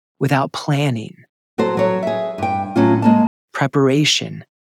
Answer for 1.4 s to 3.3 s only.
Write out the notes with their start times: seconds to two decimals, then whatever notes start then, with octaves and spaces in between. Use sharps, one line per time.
1.58 F#3 F#4 A4 C5
1.77 F#3 C#5
2.03 G#4 E5
2.38 G2 G5
2.76 A2 F#3 C#4 F4
3.02 G#3 A#3 A5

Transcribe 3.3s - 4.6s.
preparation,